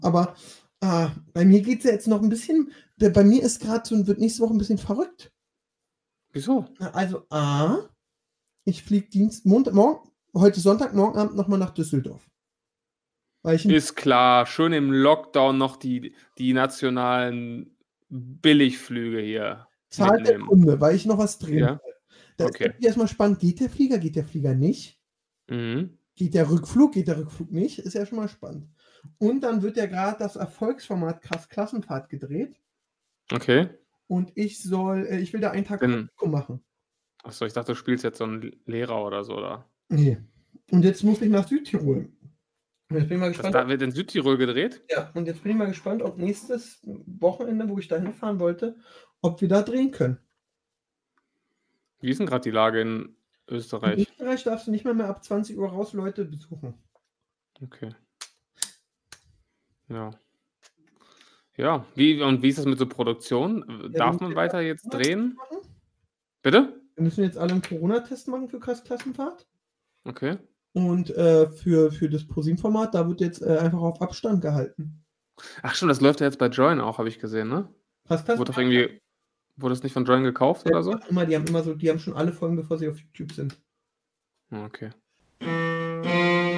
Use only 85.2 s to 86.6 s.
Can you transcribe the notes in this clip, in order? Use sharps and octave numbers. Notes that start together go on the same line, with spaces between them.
E3
F3 F4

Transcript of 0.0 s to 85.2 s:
Aber äh, bei mir geht es ja jetzt noch ein bisschen. Bei mir ist gerade so, wird nächste Woche ein bisschen verrückt. wieso? Also, A, ich fliege Dienst, Montag, morgen, heute Sonntag, morgen Abend nochmal nach Düsseldorf. Weil ich ein Ist klar, schön im Lockdown noch die, die nationalen Billigflüge hier. zahlt der. Kunde, weil ich noch was drehen Ja. Da Okay. ist erstmal spannend, geht der Flieger, geht der Flieger nicht? Mhm. Geht der Rückflug, geht der Rückflug nicht? Ist ja schon mal spannend. Und dann wird ja gerade das Erfolgsformat Krass Klassenfahrt gedreht. Okay. Und ich soll, äh, ich will da einen Tag Praktikum machen. Achso, ich dachte, du spielst jetzt so einen Lehrer oder so, oder? Nee. Und jetzt muss ich nach Südtirol. Und jetzt bin ich mal gespannt. da wird in Südtirol gedreht? Ja, und jetzt bin ich mal gespannt, ob nächstes Wochenende, wo ich da hinfahren wollte, ob wir da drehen können. Wie ist denn gerade die Lage in In Österreich? Österreich darfst du nicht mehr, mehr ab 20 Uhr raus Leute besuchen. Okay. Ja. Ja, wie, und wie ist das mit so Produktion? Darf man weiter jetzt jetzt drehen? Machen. Bitte? Wir müssen jetzt alle einen Corona-Test machen für Klassenfahrt. Okay. Und äh, für, für das ProSieben-Format, da wird jetzt äh, einfach auf Abstand gehalten. Ach stimmt, das läuft ja jetzt bei Join auch, habe ich gesehen, ne? Wurde doch irgendwie, wurde das nicht von Join gekauft oder so? Immer, die haben immer so, die haben schon alle Folgen, bevor sie auf YouTube sind. Ah, Okay.